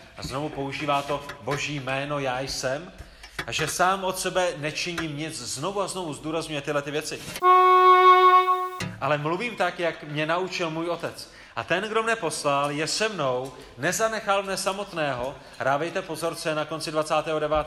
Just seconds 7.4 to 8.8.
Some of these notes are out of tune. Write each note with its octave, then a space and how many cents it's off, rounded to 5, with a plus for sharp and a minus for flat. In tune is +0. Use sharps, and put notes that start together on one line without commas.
F#4 -10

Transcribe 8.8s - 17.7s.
Ale mluvím tak, jak mě naučil můj otec. A ten, kdo mne poslal, je se mnou, nezanechal mne samotného. Dávejte pozor, co je na konci 29.